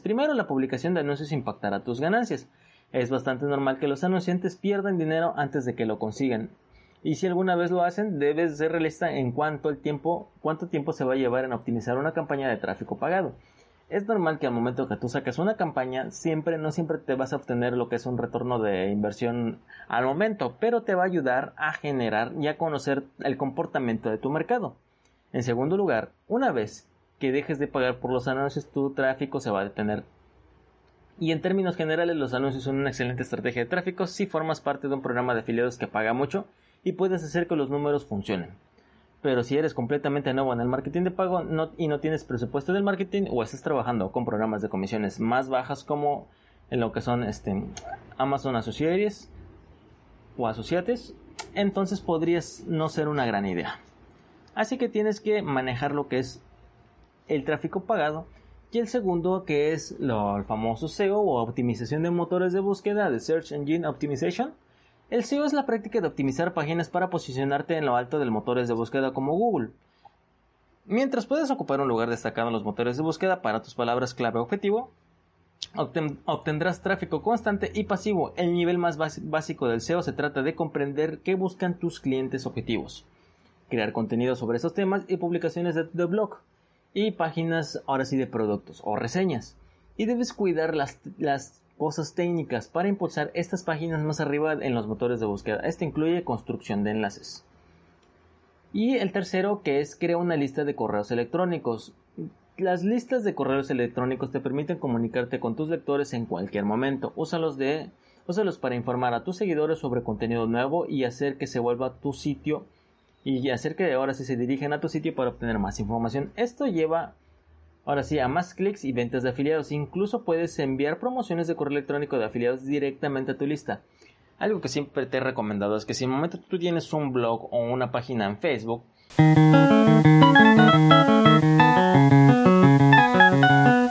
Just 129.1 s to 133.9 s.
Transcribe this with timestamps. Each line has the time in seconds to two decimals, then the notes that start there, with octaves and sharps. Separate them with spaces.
129.19 D#3
129.36 D#3
129.54 C#4
129.70 A3
129.87 D#3
130.05 D#3
130.22 C#4 B5
130.35 A3 G#5
130.45 A5
130.57 D#3 F#5
130.68 E5
130.73 D#3
130.91 C#4 E5
131.08 A3
131.25 D#3 E5
131.42 D#3
131.60 B3 A5
131.76 F#3
131.94 C#3
132.11 C#3
132.29 B3
132.46 F#3
132.63 C#3
132.80 C#3
132.93 A5
132.98 B3 G#5
133.14 F#3
133.20 G#5
133.32 C#3
133.43 F#5
133.49 C#3
133.66 B3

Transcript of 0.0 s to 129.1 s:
Primero, la publicación de anuncios impactará tus ganancias. Es bastante normal que los anunciantes pierdan dinero antes de que lo consigan. Y si alguna vez lo hacen, debes ser realista en cuanto el tiempo, cuánto tiempo se va a llevar en optimizar una campaña de tráfico pagado. Es normal que al momento que tú saques una campaña, siempre, no siempre te vas a obtener lo que es un retorno de inversión al momento, pero te va a ayudar a generar y a conocer el comportamiento de tu mercado. En segundo lugar, una vez que dejes de pagar por los anuncios, tu tráfico se va a detener. Y en términos generales, los anuncios son una excelente estrategia de tráfico si formas parte de un programa de afiliados que paga mucho y puedes hacer que los números funcionen pero si eres completamente nuevo en el marketing de pago y no tienes presupuesto del marketing o estás trabajando con programas de comisiones más bajas como en lo que son este, Amazon Associates o Associates, entonces podrías no ser una gran idea. Así que tienes que manejar lo que es el tráfico pagado y el segundo que es lo, el famoso SEO o optimización de motores de búsqueda de Search Engine Optimization el SEO es la práctica de optimizar páginas para posicionarte en lo alto de motores de búsqueda como Google. Mientras puedes ocupar un lugar destacado en los motores de búsqueda para tus palabras clave objetivo, obtendrás tráfico constante y pasivo. El nivel más básico del SEO se trata de comprender qué buscan tus clientes objetivos, crear contenido sobre esos temas y publicaciones de, blog y páginas ahora sí de productos o reseñas. Y debes cuidar las, las cosas técnicas para impulsar estas páginas más arriba en los motores de búsqueda. Esto incluye construcción de enlaces. Y el tercero que es crea una lista de correos electrónicos. Las listas de correos electrónicos te permiten comunicarte con tus lectores en cualquier momento. Úsalos, de, úsalos para informar a tus seguidores sobre contenido nuevo y hacer que se vuelva tu sitio y hacer que ahora sí se dirigen a tu sitio para obtener más información. Esto lleva Ahora sí, a más clics y ventas de afiliados. Incluso puedes enviar promociones de correo electrónico de afiliados directamente a tu lista. Algo que siempre te he recomendado es que si en el momento tú tienes un blog o una página en Facebook